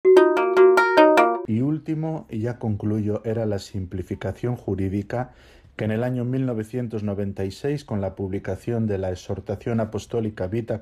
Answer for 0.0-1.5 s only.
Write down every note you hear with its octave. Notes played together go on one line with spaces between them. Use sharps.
F#4
D#4 F4
A#3
A#3 F#4
A#4
D#4 C#5
A#3 F4